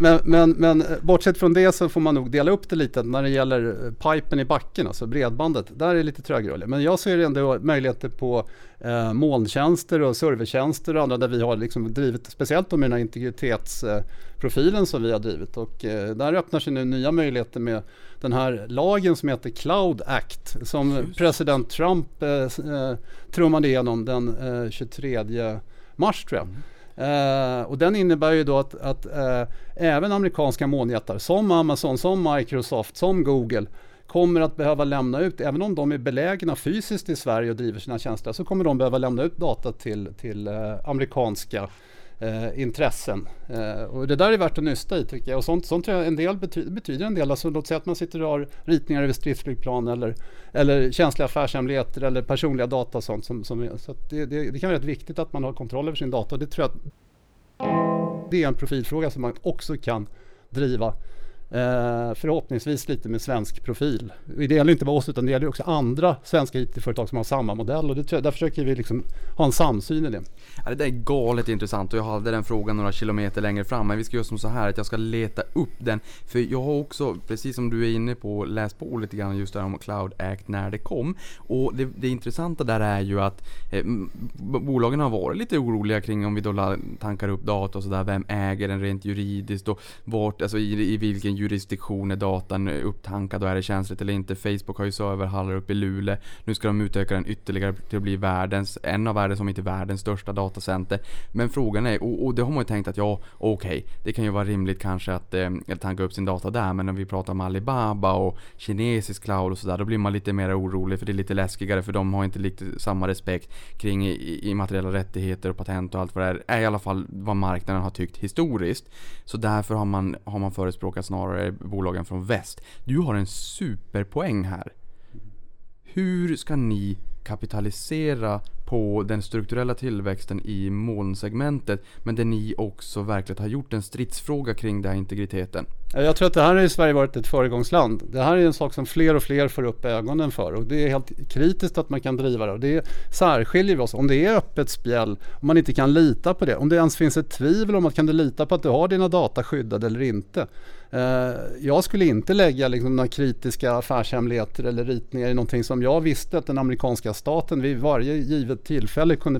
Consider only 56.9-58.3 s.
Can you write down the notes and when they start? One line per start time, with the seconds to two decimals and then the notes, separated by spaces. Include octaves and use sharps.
57.60 E3 G#3 C4